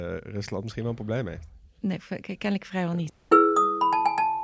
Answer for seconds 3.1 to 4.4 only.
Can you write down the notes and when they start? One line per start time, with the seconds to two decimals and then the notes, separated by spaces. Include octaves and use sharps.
3.31 E4 G#4 B4 E6
3.56 D#6
3.81 B5
3.93 A5
4.06 G#5
4.18 A5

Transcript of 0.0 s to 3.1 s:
Rusland misschien wel een probleem heeft. Nee, kennelijk vrijwel niet.